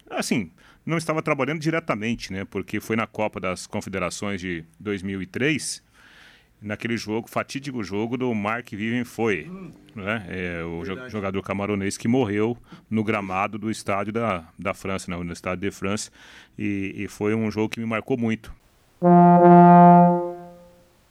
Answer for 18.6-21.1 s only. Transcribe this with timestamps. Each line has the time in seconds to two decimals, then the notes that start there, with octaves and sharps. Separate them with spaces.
19.03 F3
19.40 F3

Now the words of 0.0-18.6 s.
assim, não estava trabalhando diretamente, né? Porque foi na Copa das Confederações de 2003, naquele jogo, fatídico jogo do Mark Vivian foi, hum, né? É, o verdade. jogador camaronês que morreu no gramado do estádio da, da França, né? no estádio de France, e, e foi um jogo que me marcou muito.